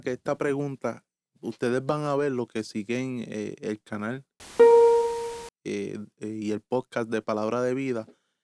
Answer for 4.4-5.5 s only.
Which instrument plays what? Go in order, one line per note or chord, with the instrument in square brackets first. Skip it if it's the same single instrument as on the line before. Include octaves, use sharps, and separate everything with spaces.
[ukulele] A#4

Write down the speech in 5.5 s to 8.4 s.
eh, eh, y el podcast de Palabra de Vida,